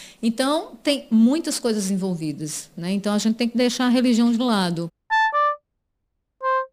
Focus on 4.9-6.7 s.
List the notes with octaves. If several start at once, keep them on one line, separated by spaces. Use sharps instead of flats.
A5
D5
C5